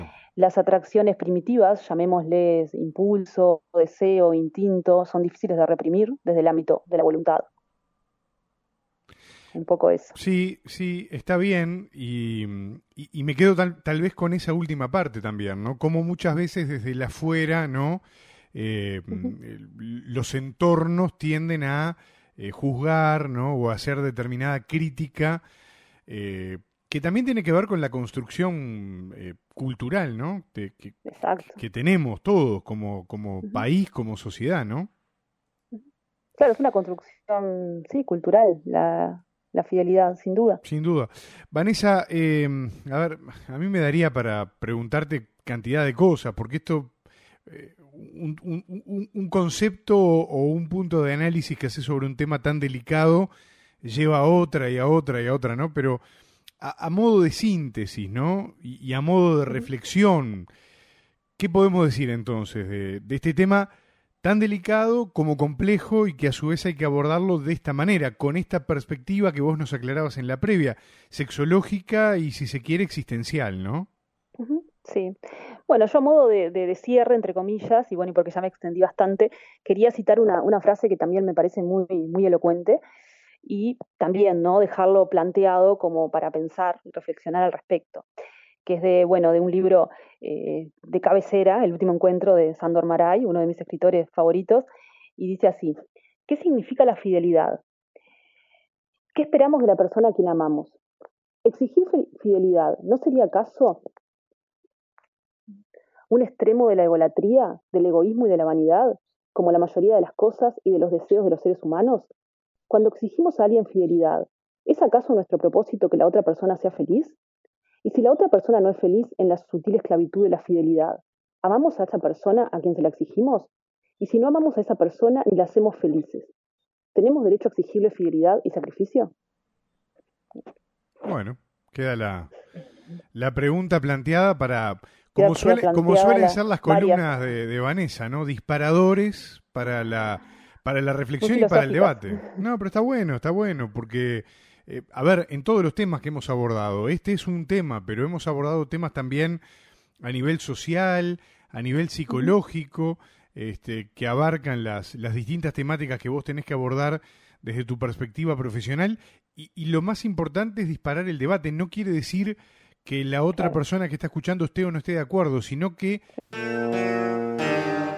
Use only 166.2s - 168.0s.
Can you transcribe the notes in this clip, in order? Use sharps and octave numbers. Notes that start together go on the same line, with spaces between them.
A#2 A3
F#3
G2 D3 D#3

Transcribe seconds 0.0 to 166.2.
Las atracciones primitivas, llamémosles impulso, deseo, instinto, son difíciles de reprimir desde el ámbito de la voluntad un poco eso. Sí, sí, está bien y, me quedo tal, tal, vez con esa última parte también, ¿no? Como muchas veces desde la afuera, ¿no? Eh, los entornos tienden a eh, juzgar, ¿no? O hacer determinada crítica eh, que también tiene que ver con la construcción cultural, ¿no? que, que, tenemos todos como, como país, como sociedad, ¿no? Claro, es una construcción, sí, cultural. La, la fidelidad, sin duda. Sin duda. Vanessa, eh, a ver, a mí me daría para preguntarte cantidad de cosas, porque esto, eh, un, concepto o un punto de análisis que hace sobre un tema tan delicado lleva a otra y a otra y a otra, ¿no? Pero a, modo de síntesis, ¿no? Y, a modo de reflexión, ¿qué podemos decir entonces de, de este tema? tan delicado como complejo y que a su vez hay que abordarlo de esta manera, con esta perspectiva que vos nos aclarabas en la previa, sexológica y si se quiere existencial, ¿no? Sí. Bueno, yo a modo de, cierre, entre comillas, y bueno, y porque ya me extendí bastante, quería citar una, una frase que también me parece muy, muy elocuente y también, ¿no? Dejarlo planteado como para pensar y reflexionar al respecto que es de, bueno, de un libro eh, de cabecera, El último encuentro de Sandor Maray, uno de mis escritores favoritos, y dice así, ¿qué significa la fidelidad? ¿Qué esperamos de la persona a quien amamos? Exigir fidelidad, ¿no sería acaso un extremo de la egolatría, del egoísmo y de la vanidad, como la mayoría de las cosas y de los deseos de los seres humanos? Cuando exigimos a alguien fidelidad, ¿es acaso nuestro propósito que la otra persona sea feliz? Y si la otra persona no es feliz en la sutil esclavitud de la fidelidad, ¿amamos a esa persona a quien se la exigimos? Y si no amamos a esa persona ni la hacemos felices, ¿tenemos derecho a exigirle fidelidad y sacrificio? Bueno, queda la, la pregunta planteada para, como, suele, como suelen ser las columnas de, de, Vanessa, ¿no? Disparadores para la, para la reflexión y para el debate. No, pero está bueno, está bueno, porque eh, a ver, en todos los temas que hemos abordado, este es un tema, pero hemos abordado temas también a nivel social, a nivel psicológico, este, que abarcan las, las distintas temáticas que vos tenés que abordar desde tu perspectiva profesional. Y, lo más importante es disparar el debate. No quiere decir que la otra persona que está escuchando esté o no esté de acuerdo, sino que